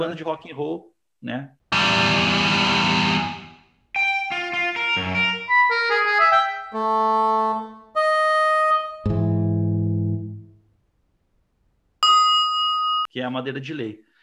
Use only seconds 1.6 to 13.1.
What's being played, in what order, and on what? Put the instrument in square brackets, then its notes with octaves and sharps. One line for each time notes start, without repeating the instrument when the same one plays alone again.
[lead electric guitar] E2 G3
[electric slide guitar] G5
F4
F4
A#4
F#2
A#4
[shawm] B5
A#4
G#4
G#4
E5
G5
[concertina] A3
D#5
[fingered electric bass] G#2 E3
[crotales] D#6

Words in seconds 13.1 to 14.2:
Que é a Madeira de Lei.